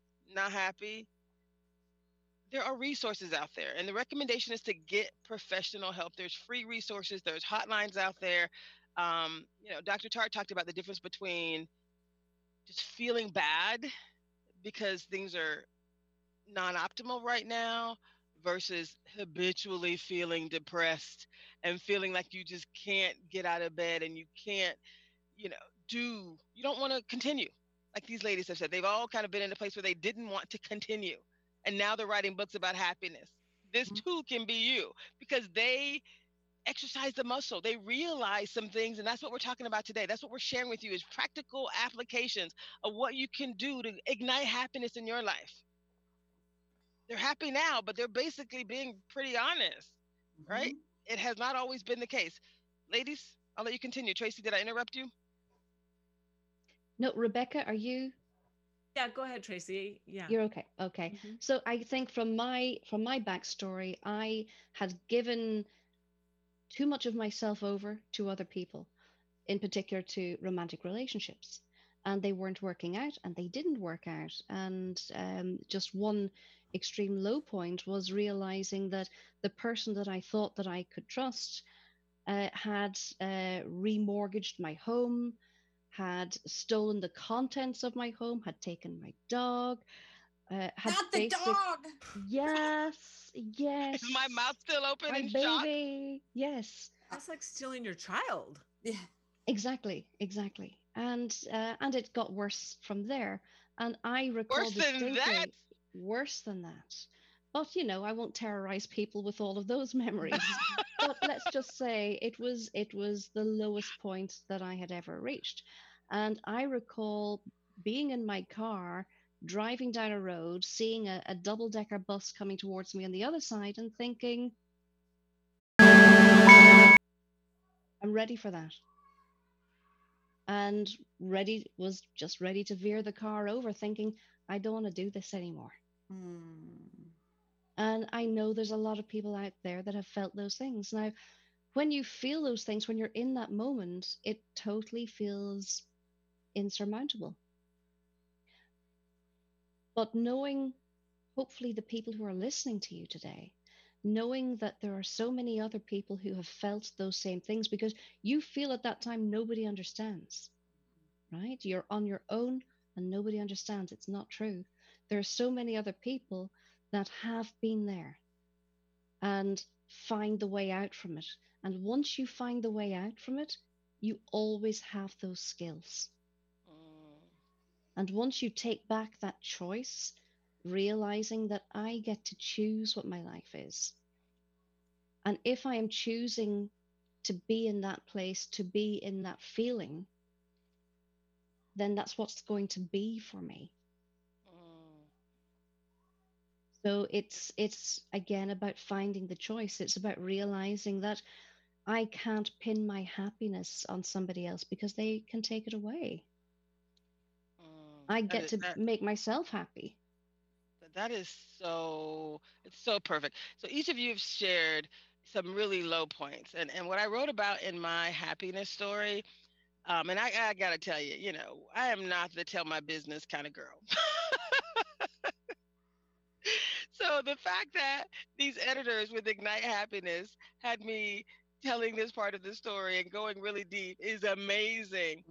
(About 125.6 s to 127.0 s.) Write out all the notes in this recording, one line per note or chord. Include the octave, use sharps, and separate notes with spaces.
G3 A3 G#6
B5 C#7